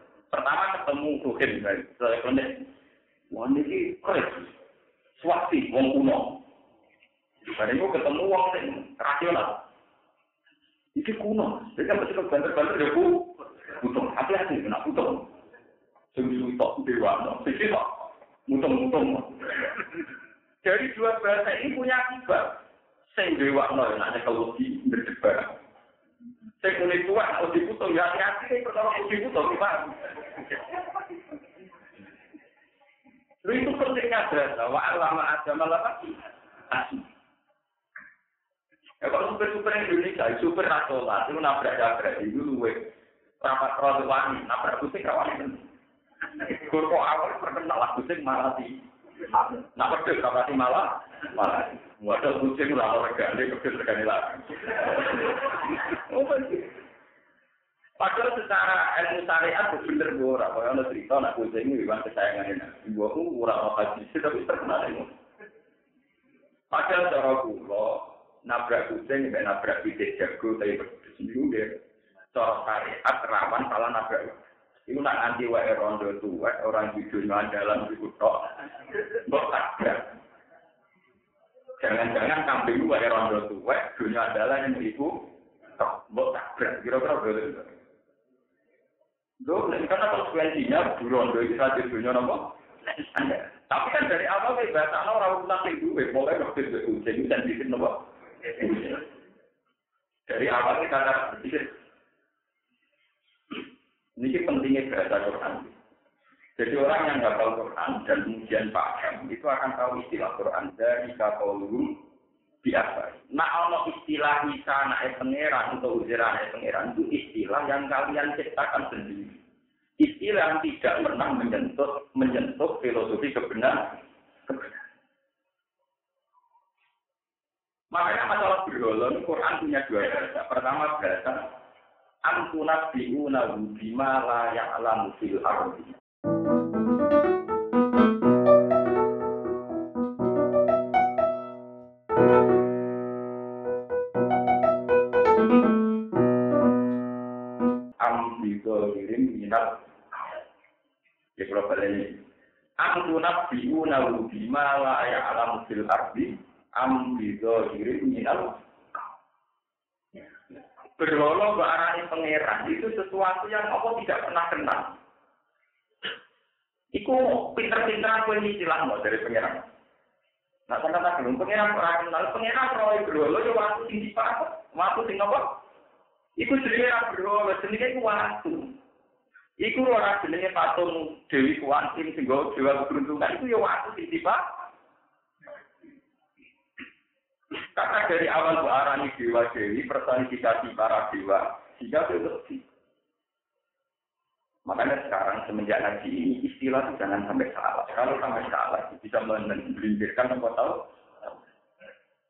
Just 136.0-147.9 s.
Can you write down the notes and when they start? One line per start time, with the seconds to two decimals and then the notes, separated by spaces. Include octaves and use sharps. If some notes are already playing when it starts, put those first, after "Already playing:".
136.24 A2 E3 D4
136.45 D4
136.49 B3
136.73 A3
136.86 B3
136.99 D4
137.11 D4
137.24 F#4
137.48 A4
137.73 B3
137.93 B3
137.97 A3
138.22 F#3 B3
138.25 B2
138.46 D5
138.71 E5
138.86 F#4
138.96 A4
139.20 A4
139.45 F#4
139.69 E4
139.95 B3
140.19 B2 F#3 B3
140.36 D4
140.53 D5
140.68 E5
140.94 F#5
141.18 E5
142.09 A4
142.16 B2 B4
142.19 F#3
142.28 B4
142.33 A4
142.49 F#4
143.65 B4
143.90 B4
144.14 B2 F#3 B4
144.30 F#5
144.47 F#5
144.63 E5
144.89 B4
145.13 B4
145.25 A4
145.37 A3
145.50 B3
145.63 A3
146.12 B2 F#3
146.51 D4
146.61 B3
147.60 B3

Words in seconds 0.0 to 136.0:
Pertama ketemu saya kena. Wah ini keris. Swasti, wong kuno. Barang itu ketemu wong yang rasional. Ini kuno. Jadi kan pasti banter-banter ya bu. Putung. Hati-hati, kena putung. Sungguh tok dewa. Sisi tok. Mutung-mutung. Dari dua bahasa ini punya akibat. Sing dewa no, ada kalau di berdebar. sing muni tua, kok diputus ya ati ati sing pertama kok diputus ya Pak Lu itu pentingnya adalah wa alama adama lama Ya kalau super-super Indonesia, super rasola, itu nabrak-nabrak, itu luwe. Rapat roh itu wangi, nabrak kusik, rawan. Gorko awal, pertama lah kusik, sih. Di. Nah, pedus rapati malah, malah. Wadah kucing lah, regane, pedus regane lagi. Padahal secara ilmu syariat itu bener gue orang. Kalau ada cerita anak kucing ini memang kesayangan ini. Gue aku orang mau haji tapi terkenal ini. Padahal cara gue nabrak kucing, nabrak bibit jago, tapi bersendiri dia. Cara syariat rawan salah nabrak. Itu nak anti wae rondo tua, orang hidupnya dalam itu tok. Mbok tabrak. Jangan-jangan kambing wae rondo tua, dunia adalah yang ibu tok. Mbok tabrak. Kira-kira boleh. Loh, karena konsekuensinya buron itu saja dunia nopo. Tapi kan dari awal kayak bahasa orang yang dua, mulai waktu itu ujian dan bikin nopo. Dari awal kita pikir. Ini pentingnya bahasa Quran. Jadi orang yang hafal Quran dan kemudian paham itu akan tahu istilah Quran dari kaulum biasa. Nah, kalau istilah bisa naik pangeran atau ujian naik pangeran itu istilah yang kalian ciptakan sendiri. Istilah yang tidak pernah menyentuh menyentuh filosofi kebenaran. kebenaran. Makanya masalah bergolong, Quran punya dua bahasa. Pertama bahasa Antunat bi'una bima la ya'lamu fil ardi.